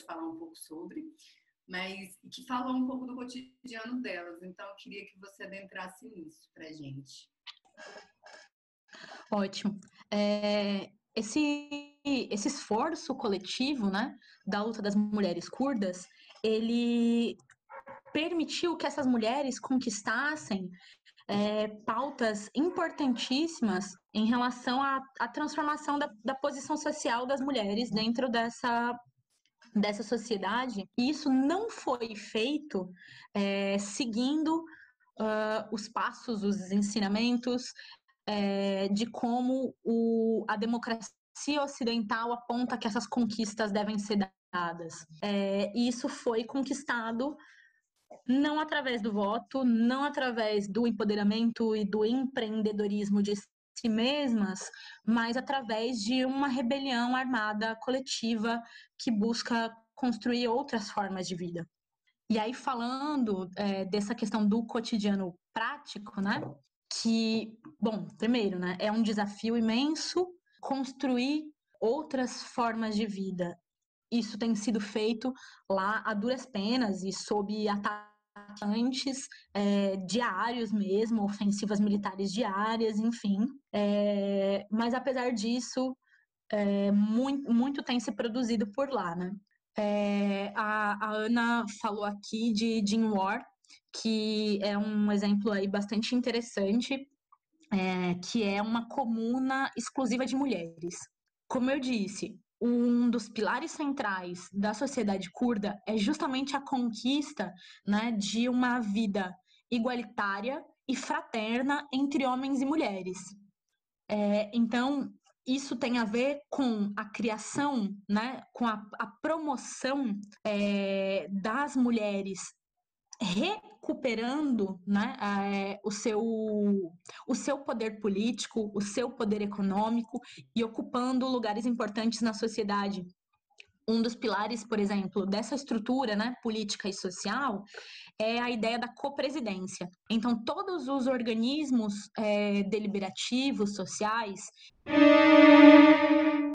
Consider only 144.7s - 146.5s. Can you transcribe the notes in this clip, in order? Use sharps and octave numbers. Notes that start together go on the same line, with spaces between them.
D4 D#4